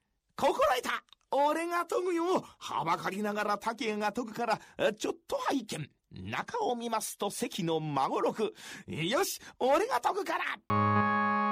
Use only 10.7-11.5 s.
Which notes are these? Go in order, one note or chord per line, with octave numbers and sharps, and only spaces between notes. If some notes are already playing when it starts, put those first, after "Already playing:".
Already playing: G#2 C#5
G#3